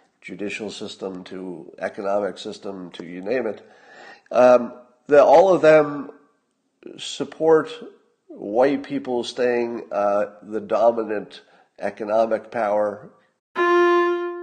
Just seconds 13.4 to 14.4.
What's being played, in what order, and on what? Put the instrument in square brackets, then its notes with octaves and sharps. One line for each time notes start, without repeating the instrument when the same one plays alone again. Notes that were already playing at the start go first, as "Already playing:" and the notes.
[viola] F4